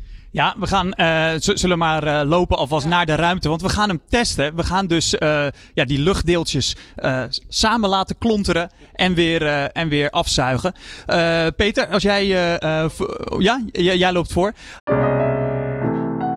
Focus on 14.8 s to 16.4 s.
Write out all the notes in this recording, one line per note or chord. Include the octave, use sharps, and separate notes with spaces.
C2 B2 G#3 C#4 D5
D#5
E5
C3 E3 A3
F#5